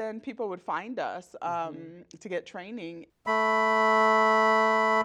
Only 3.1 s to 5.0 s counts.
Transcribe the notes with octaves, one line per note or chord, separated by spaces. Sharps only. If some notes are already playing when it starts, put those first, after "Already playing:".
A3 B5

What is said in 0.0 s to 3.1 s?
then people would find us um, mm-hmm. to get training,